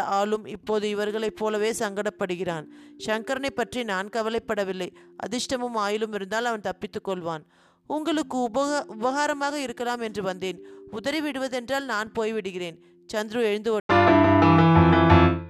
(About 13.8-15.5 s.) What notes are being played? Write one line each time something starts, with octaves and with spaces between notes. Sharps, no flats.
G2 D4 F4
G2 E4
G2
E3
E3
F2
E3
F2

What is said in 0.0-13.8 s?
ஆளும் இப்போது இவர்களைப் போலவே சங்கடப்படுகிறான். சங்கரனை பற்றி நான் கவலைப்படவில்லை. அதிர்ஷ்டமும் ஆயிலும் இருந்தால் அவன் தப்பித்துக் கொள்வான். உங்களுக்கு உபக உபகாரமாக இருக்கலாம் என்று வந்தேன். உதறி விடுவதென்றால் நான் போய்விடுகிறேன். சந்துரு எழுந்து